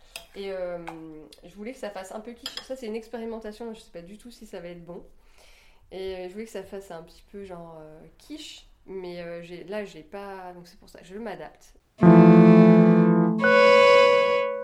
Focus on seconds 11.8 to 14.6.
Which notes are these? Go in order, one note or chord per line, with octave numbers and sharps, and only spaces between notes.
E3 F3 A3
B4 C#5 F#6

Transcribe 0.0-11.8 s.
et je voulais que ça fasse un peu quiche. Ça c'est une expérimentation, je sais pas du tout si ça va être bon. Et euh, je voulais que ça fasse un petit peu genre euh, quiche, mais euh, j'ai, là j'ai pas, donc c'est pour ça, je m'adapte.